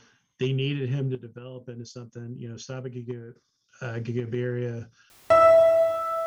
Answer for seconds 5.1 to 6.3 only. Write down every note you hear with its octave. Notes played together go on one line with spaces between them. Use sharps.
E5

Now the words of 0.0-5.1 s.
they needed him to develop into something. You know, Saba Giga, uh,